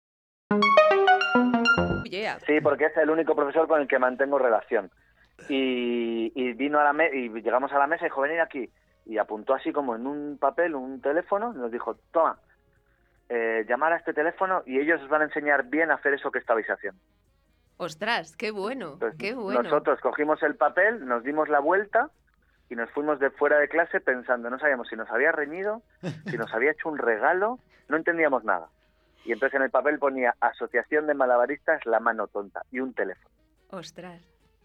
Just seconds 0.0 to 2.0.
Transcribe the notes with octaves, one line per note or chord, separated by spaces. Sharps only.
G#3
C#6
D#5
G4
F#5
F6
B3
A#3
F6
F2
G1